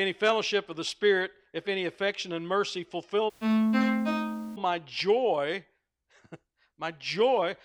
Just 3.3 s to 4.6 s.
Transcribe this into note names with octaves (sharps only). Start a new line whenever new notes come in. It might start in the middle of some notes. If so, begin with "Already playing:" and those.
A3
C4
D#4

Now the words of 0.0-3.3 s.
any fellowship of the Spirit, if any affection and mercy, fulfill